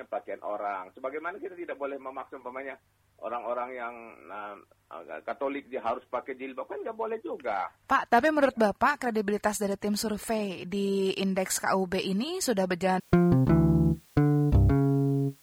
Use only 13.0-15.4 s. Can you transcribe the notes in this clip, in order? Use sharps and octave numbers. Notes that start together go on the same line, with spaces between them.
F3
C3
D2 E3
D3
C2 G2
C#3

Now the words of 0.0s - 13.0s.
pakaian orang. Sebagaimana kita tidak boleh memaksa umpamanya orang-orang yang nah, Katolik dia harus pakai jilbab kan nggak boleh juga. Pak, tapi menurut Bapak kredibilitas dari tim survei di indeks KUB ini sudah berjalan